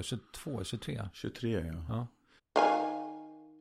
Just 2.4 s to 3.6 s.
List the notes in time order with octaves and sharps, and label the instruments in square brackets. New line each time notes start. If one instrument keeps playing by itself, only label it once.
[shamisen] D#3 F5 G#5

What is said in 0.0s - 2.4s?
22, 23? 23 ja. ja.